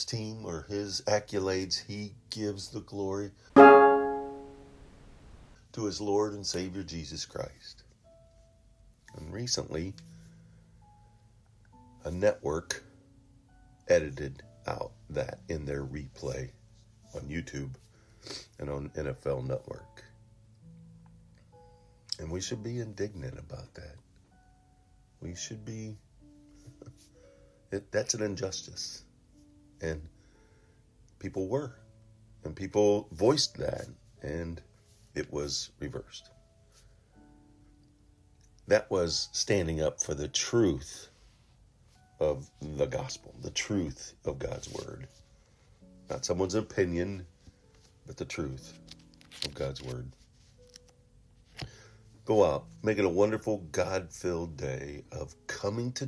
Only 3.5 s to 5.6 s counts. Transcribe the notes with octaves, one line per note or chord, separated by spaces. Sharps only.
C#4 G#4 F5